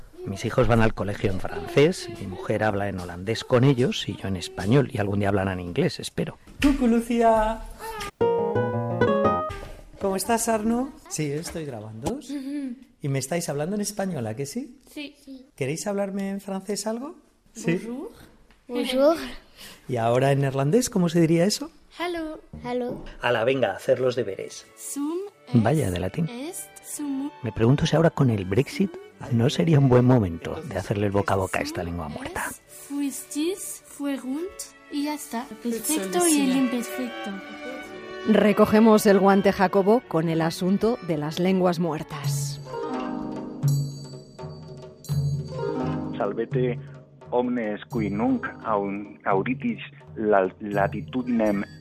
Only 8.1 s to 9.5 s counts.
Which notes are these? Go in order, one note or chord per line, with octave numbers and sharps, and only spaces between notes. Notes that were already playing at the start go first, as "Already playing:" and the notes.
F3 A#4
G#3
A#2 B4
A#2
F3
B4
G#3 C#5
F2 D#5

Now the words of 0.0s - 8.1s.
Mis hijos van al colegio en francés, mi mujer habla en holandés con ellos y yo en español y algún día hablarán inglés, espero. Coucou Lucía.